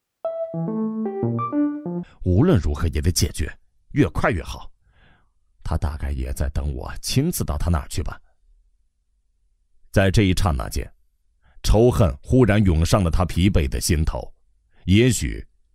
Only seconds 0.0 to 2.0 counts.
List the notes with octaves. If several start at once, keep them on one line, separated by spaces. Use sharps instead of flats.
E5
E3
A3
G4
A#2
D6
D4
F3